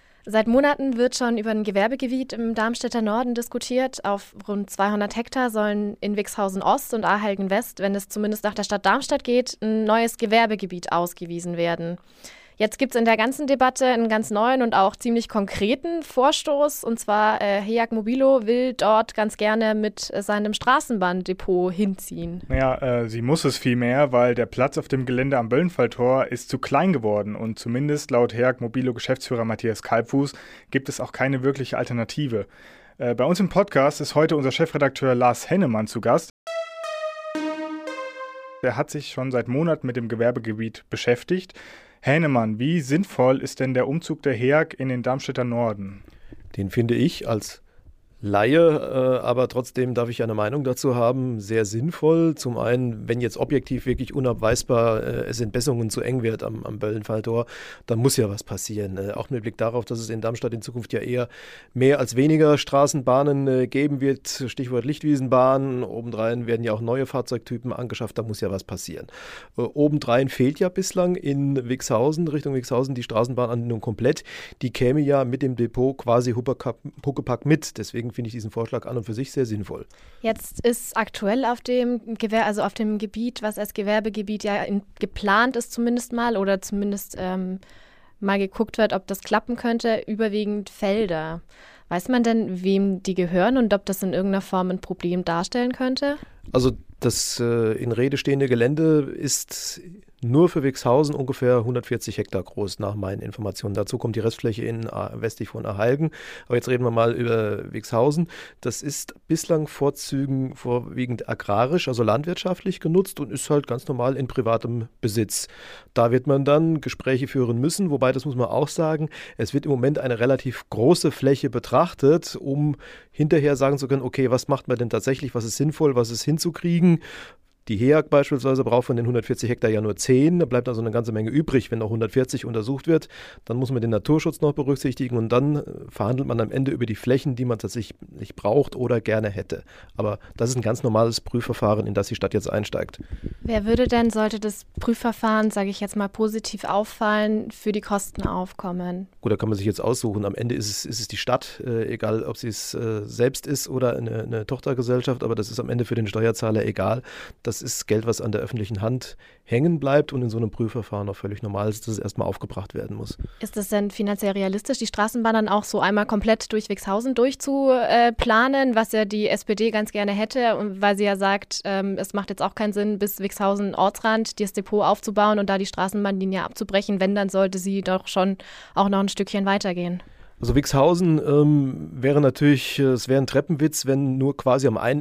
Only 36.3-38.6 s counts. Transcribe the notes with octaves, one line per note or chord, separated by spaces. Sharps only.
E5
D#5
D#4
C5